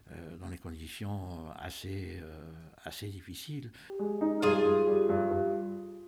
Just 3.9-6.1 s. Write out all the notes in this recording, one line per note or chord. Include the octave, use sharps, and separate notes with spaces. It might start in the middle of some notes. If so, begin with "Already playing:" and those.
Already playing: G4
G#3
D#4
G2 F4 G#4
G2
G3
G2
G2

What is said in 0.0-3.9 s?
dans des conditions assez, assez difficiles.